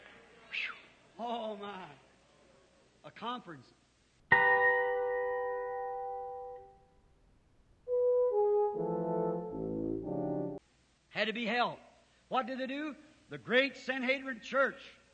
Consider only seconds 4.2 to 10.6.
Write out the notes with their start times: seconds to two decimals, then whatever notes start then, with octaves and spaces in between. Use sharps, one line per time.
4.32 G4 B4 A#5
7.88 B4
8.32 G#4
8.75 E3 F3 A3 A4
9.52 A1
10.03 C#3 F3 F#3 D4 D#4 G4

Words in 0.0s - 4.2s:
Whew. Oh my. A conference